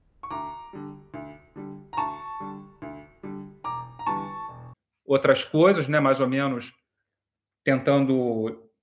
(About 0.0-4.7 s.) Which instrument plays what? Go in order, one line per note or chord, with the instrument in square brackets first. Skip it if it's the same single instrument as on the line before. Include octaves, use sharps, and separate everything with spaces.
[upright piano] C#6
D2 A#5 D6
D3 G3
D2
D3 G3
A#5
D2 A5 C#6
D3 G3
D2
D3 G3
E1 A#5 D6
A#5
E2 D3 G3 A5 C#6
E1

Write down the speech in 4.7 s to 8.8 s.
outras coisas, né, mais ou menos tentando